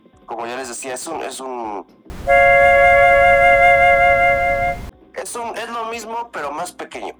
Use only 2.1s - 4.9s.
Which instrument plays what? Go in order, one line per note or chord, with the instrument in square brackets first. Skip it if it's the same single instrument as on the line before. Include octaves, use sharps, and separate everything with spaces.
[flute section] C#5 F5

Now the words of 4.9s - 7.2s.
es un, es lo mismo, pero más pequeño.